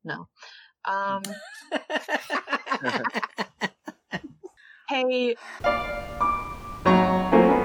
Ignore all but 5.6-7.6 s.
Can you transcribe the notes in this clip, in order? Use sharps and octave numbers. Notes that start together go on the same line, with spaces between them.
D5 F5
D6
G#1 F#3 C#5 A#5 C#6
F#3 A3 A#3 C4 C#4 F4
B3 C#4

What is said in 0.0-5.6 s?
no. Um, hey,